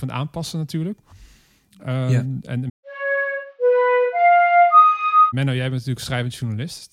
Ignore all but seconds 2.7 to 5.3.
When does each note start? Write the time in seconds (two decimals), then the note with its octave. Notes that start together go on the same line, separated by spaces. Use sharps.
2.85 C#5
3.60 B4
4.13 F5
4.71 D#6